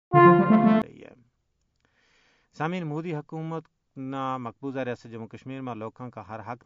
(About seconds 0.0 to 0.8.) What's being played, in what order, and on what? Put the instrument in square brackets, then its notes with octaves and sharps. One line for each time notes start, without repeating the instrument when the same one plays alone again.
[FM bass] D3 [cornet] F4
[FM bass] F3
G3
A3
A3